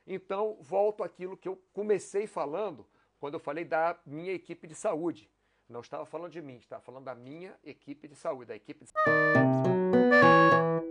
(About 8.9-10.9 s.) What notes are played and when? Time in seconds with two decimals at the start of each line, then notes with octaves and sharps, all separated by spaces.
8.97 D#5
9.06 D#3 D5
9.35 C3
9.64 F#3
9.93 B3
10.11 D5
10.22 E3 C#5
10.52 E3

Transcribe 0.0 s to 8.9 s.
Então, volto àquilo que eu comecei falando quando eu falei da minha equipe de saúde. Não estava falando de mim, estava falando da minha equipe de saúde, da equipe de